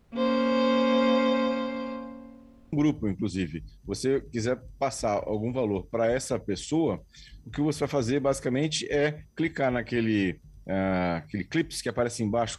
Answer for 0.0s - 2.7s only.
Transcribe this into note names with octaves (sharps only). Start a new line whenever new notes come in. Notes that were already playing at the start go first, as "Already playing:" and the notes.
A#3 C#4 C5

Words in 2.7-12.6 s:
grupo, inclusive, você quiser passar algum valor para essa pessoa, o que você vai fazer basicamente é clicar naquele uh, aquele clips que aparece embaixo,